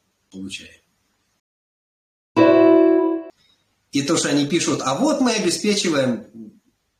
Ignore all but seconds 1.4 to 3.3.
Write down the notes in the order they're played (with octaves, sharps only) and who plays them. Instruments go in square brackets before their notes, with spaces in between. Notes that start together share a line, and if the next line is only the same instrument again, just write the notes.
[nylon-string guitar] E4 F#4 C5 D5